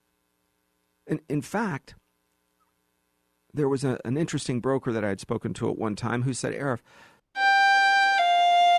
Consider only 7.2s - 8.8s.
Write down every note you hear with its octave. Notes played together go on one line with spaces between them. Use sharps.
G5
F5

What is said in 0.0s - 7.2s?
In, in fact, there was a, an interesting broker that I had spoken to at one time who said, Arif,